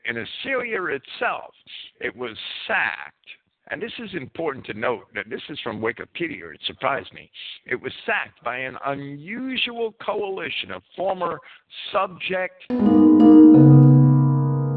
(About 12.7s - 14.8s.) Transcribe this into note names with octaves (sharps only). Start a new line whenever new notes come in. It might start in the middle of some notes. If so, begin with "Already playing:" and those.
Already playing: B3
G#3
A#3 D#4
A#3 D#4
C#3 B3